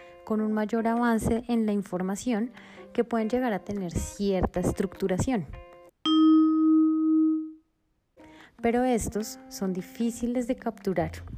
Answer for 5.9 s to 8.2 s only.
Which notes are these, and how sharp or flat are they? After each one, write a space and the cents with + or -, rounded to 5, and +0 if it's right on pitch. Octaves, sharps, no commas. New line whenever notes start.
D#4 +25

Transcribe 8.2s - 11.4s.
Pero estos son difíciles de capturar